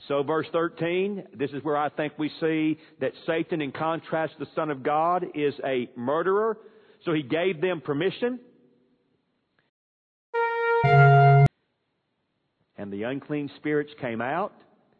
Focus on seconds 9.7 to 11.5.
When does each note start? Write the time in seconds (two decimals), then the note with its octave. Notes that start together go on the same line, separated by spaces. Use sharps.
10.34 A#4
10.84 C#3 F5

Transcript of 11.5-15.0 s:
And the unclean spirits came out.